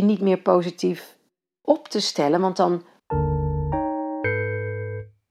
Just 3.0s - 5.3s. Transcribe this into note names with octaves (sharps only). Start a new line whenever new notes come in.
G1 D#2 D3 A#4 A5
D#4 C#5 G5 A#5
G#2 A4 B4 G6 C7 C#7